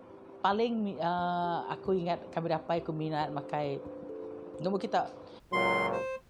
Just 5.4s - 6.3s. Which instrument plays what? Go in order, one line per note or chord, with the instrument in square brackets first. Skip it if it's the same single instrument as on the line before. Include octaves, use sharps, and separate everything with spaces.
[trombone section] C#2 A#2 F#3 [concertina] C6
[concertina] C5